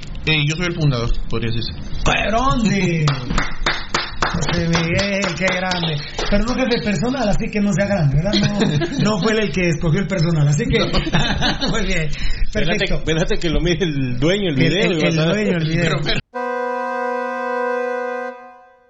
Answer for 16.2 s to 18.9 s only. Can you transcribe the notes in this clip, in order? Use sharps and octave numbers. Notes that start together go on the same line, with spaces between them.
B3 B4 C5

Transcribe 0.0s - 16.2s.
Eh, yo soy el fundador, podría decirse. ¿Pero dónde? José Miguel, qué grande. Pero no jefe personal, así que no sea grande, ¿verdad? No, no fue el que escogió el personal, así que. Muy bien. Perfecto. Que lo mire el dueño el El, video. el- el dueño del video.